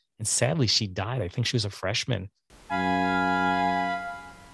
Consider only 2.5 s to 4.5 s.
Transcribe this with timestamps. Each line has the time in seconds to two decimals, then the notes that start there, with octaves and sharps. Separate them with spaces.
2.71 F#2 F5 G#5 B5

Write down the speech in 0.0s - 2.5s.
and sadly, she died. I think she was a freshman,